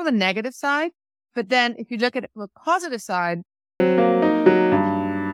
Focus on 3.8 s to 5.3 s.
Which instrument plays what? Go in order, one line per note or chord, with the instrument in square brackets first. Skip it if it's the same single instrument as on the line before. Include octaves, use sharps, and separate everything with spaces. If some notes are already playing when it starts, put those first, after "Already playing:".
Already playing: [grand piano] F#3 C4
A#3
D#4
F#3
G2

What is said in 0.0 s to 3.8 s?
from the negative side. But then if you look at a positive side,